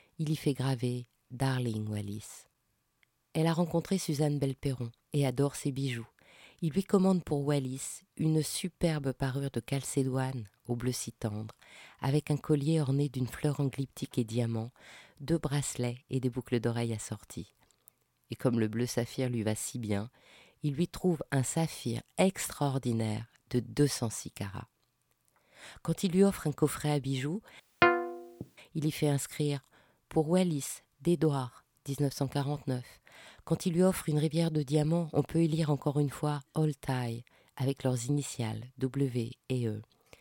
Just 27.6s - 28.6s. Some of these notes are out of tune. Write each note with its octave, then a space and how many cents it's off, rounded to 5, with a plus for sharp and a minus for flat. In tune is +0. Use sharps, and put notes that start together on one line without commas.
B3 +0 F4 +0